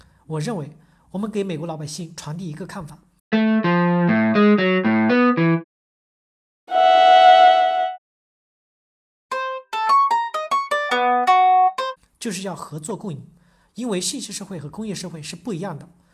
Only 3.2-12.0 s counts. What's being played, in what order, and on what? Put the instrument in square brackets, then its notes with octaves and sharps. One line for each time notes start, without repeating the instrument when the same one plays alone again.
[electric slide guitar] A3
F3
A2
G#3
F#3
A2
B3
E3
[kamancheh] E5 F#5
[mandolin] C5
A4
C#6
A#5
D#5
C#6
D5
B3
F#4
C5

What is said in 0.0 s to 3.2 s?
我认为，我们给美国老百姓传递一个看法，